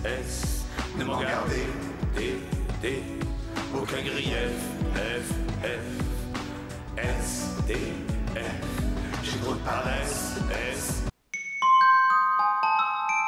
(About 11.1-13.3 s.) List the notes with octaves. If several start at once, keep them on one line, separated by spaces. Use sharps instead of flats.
C#7
C6
G6
D#6
G#5
A5
E6
D7